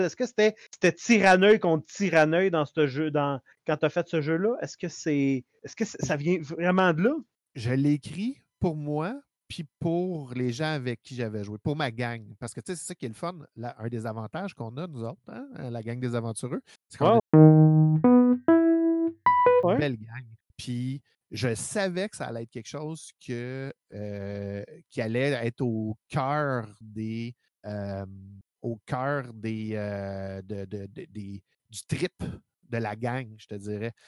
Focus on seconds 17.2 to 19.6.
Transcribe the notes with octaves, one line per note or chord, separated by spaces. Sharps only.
D#3
B3
E4
B5
B4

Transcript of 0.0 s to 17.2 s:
Est-ce que c'était, c'était tyranneuil contre tyranneuil dans ce jeu, dans, quand tu as fait ce jeu-là? Est-ce que c'est, est-ce que c'est- ça vient vraiment de là? Je l'ai écrit pour moi, puis pour les gens avec qui j'avais joué, pour ma gang. Parce que tu sais, c'est ça qui est le fun. Là, un des avantages qu'on a, nous autres, hein, la gang des aventureux, c'est qu'on